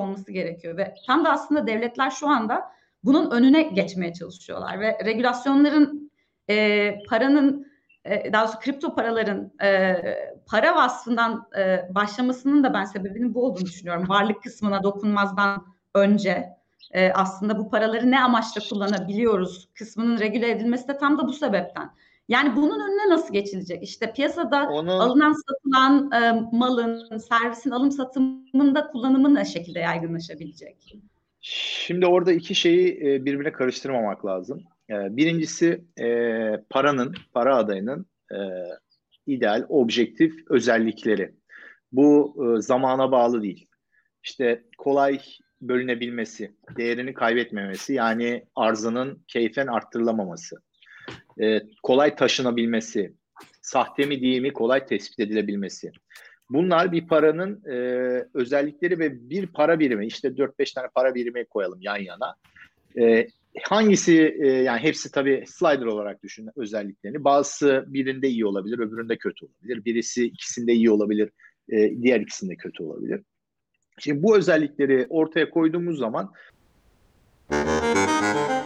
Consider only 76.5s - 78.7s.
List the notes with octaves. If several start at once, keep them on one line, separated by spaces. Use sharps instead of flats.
D2
D#2
A#3
G2
D#4
G#2
D3
C4